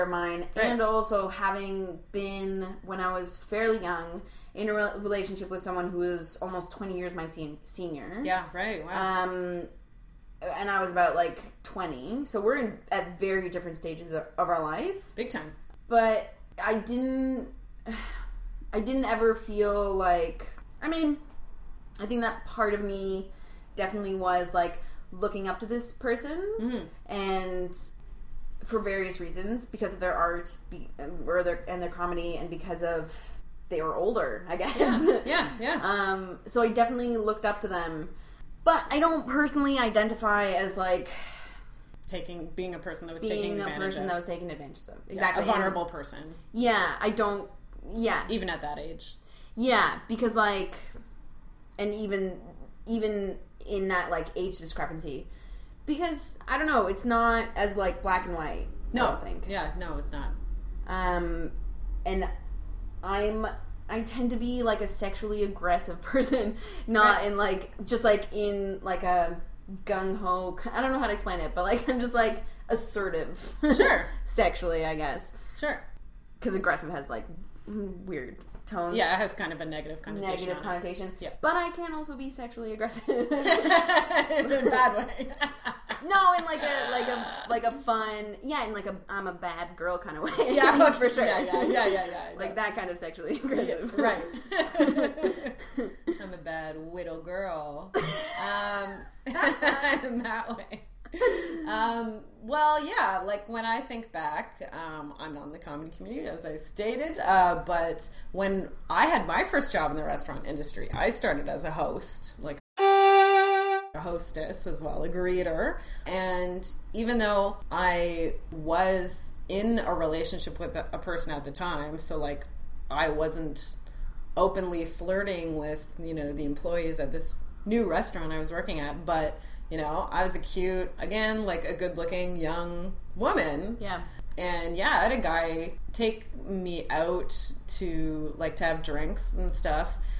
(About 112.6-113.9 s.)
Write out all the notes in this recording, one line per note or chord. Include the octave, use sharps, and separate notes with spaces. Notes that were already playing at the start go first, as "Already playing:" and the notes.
G4